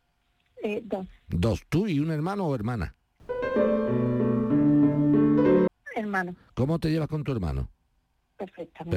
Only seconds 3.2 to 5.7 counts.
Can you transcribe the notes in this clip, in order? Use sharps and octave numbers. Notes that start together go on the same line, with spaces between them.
B4
C5
A3 D5
B2
A3
D3
D3
A3
B4
F#3 C5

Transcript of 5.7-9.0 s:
hermanos, ¿Cómo te llevas con tu hermano? perfectamente.